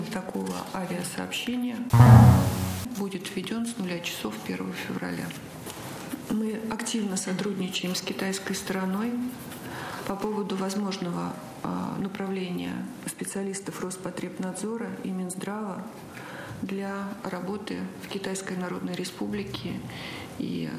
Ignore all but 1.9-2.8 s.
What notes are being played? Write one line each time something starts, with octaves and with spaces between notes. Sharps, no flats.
A#2
B2
A2
F#2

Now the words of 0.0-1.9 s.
такого авиасообщения